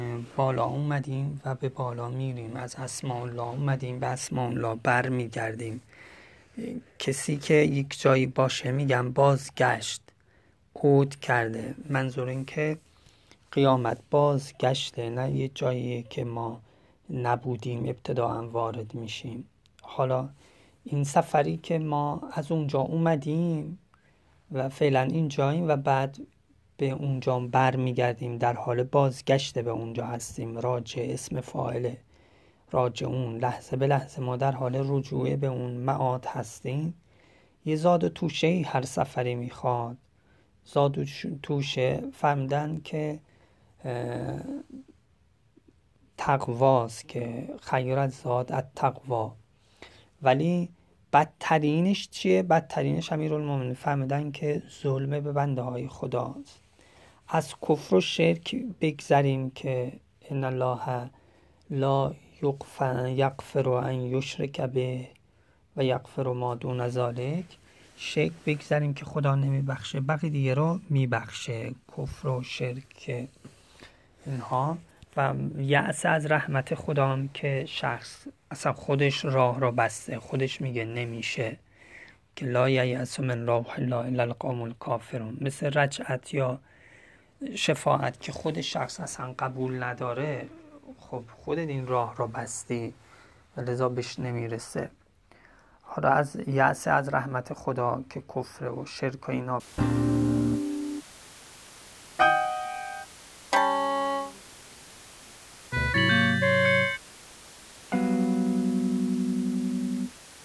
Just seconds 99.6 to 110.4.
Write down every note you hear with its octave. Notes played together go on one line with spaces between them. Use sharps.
D2 A#2 A#3 C4 D4 G4
D#5 F#5 G5 D#6 G6
G3 C#4 A5
D2 B2 B4
G#2 C3 F#3 E4 C#5 A6 B6 F#7
A#3 G6
C#5 C6
G6 C#7
F#3 G3 B3 B4 F5 F#5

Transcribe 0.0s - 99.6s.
بالا اومدیم و به بالا میریم. از اسماء الله اومدیم به اسماء الله بر میگردیم کسی که یک جایی باشه میگم بازگشت عود کرده. منظور این که قیامت بازگشته نه یه جایی که ما نبودیم ابتدا وارد میشیم. حالا این سفری که ما از اونجا اومدیم و فعلا اینجاییم و بعد به اونجا بر میگردیم در حال بازگشت به اونجا هستیم. راجع اسم فاعله راجع اون لحظه به لحظه ما در حال رجوع به اون معاد هستیم. یه زاد و توشه هر سفری می‌خواد. زاد و توشه فهمدن که تقواست که خیر زاد از تقوا ولی بدترینش چیه؟ بدترینش المومن فهمیدن که ظلمه به بنده های خداست. از کفر و شرک بگذریم که ان الله لا یغفر ان یشرک به و یغفر ما دون ذالک شرک بگذریم که خدا نمیبخشه بقیه دیگه رو میبخشه. کفر و شرک اینها. و یعص از رحمت خدا هم که شخص اصلا خودش راه را بسته. خودش میگه نمیشه که لا یعص من روح الله الا القوم الکافرون. مثل رجعت یا شفاعت که خود شخص اصلا قبول نداره خب خودت این راه را بستی و لذا بهش نمی‌رسه. حالا از یعص از رحمت خدا که کفر و شرک و اینا